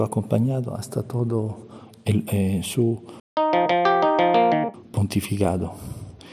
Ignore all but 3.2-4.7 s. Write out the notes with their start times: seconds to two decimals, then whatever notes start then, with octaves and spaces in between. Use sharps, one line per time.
3.37 D#4
3.53 F3
3.69 F3
3.85 G4
4.02 D#4
4.19 F3
4.34 A#3
4.52 D#3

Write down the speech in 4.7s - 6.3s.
pontificado.